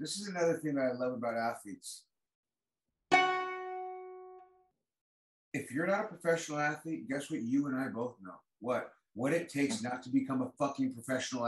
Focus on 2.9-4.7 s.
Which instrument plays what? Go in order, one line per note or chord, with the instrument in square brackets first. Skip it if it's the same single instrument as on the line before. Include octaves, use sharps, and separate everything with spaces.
[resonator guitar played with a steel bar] F#4 F#5